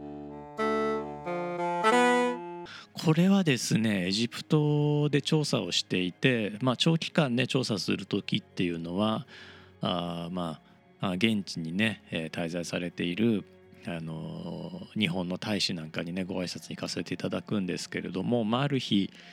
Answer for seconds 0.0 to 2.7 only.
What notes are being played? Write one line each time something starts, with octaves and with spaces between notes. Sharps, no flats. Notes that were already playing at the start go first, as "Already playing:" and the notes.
Already playing: D2
D3
D2 A3
D3
F3
F3
A3
F3 B3
F3